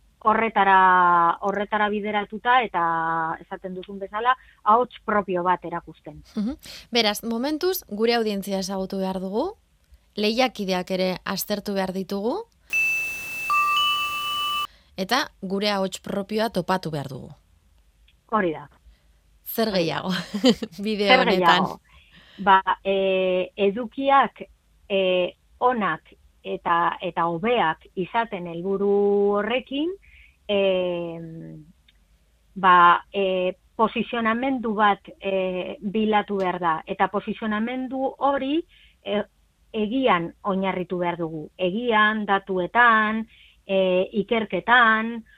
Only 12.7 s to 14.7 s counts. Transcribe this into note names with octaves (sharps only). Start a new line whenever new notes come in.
E7
D6
F#7